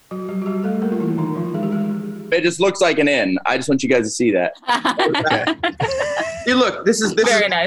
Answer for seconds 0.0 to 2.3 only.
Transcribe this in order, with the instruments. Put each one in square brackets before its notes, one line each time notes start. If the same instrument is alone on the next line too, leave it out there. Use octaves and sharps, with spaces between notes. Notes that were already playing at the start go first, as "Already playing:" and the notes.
[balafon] F#3 F#4
G3 G4
F#4
G3 G4
A3 A4
A#3 A#4
F4
E3 E4
D#3 D#4
F3 F4
G#3 G#4
G4
G#3 G#4